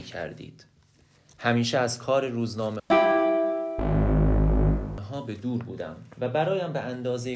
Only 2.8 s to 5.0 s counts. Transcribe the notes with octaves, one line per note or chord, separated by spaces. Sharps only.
E4 G4
G#1